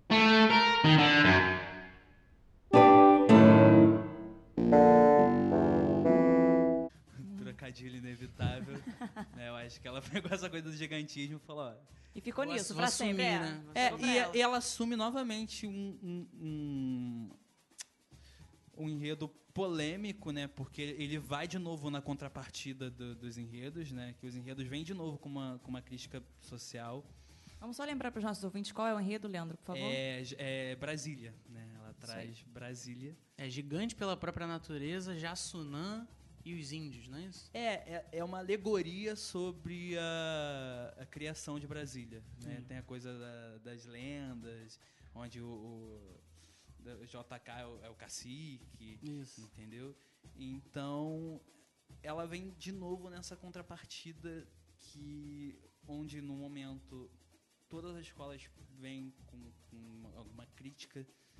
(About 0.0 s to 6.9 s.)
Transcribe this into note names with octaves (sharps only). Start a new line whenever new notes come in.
A3
A#4
D#3
D3
F#2
D4 G4 B4 D5
F#2 A2 D#3 A3
A#1
D3
G1
E2
F2 E3